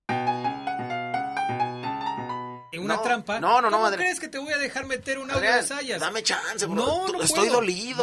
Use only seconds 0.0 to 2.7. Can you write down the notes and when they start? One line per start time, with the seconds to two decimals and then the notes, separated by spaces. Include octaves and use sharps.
0.09 B2 G5
0.27 G#5
0.44 C#2 G#5
0.67 F#5
0.79 B2
0.90 F5
1.14 C#2 F#5
1.37 G5
1.49 B2
1.60 G#5
1.83 C#2 A5
2.01 A5
2.06 A#5
2.17 B2
2.29 B5